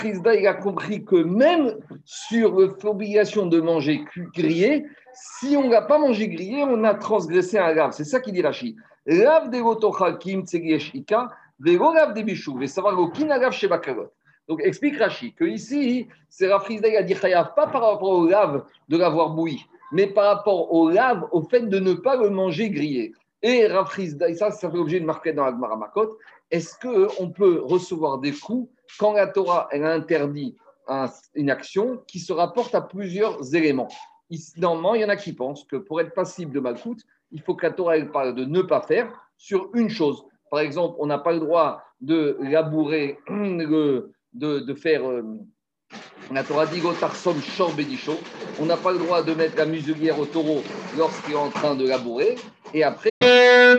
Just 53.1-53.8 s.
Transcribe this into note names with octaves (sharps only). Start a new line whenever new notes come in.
B3